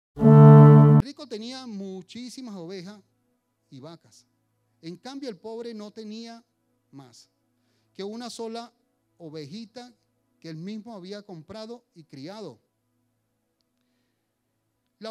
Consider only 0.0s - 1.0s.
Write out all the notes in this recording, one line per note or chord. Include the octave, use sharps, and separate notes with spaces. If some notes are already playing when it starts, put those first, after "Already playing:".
D3 A3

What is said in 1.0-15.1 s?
rico tenía muchísimas ovejas y vacas. En cambio, el pobre no tenía más que una sola ovejita que él mismo había comprado y criado. La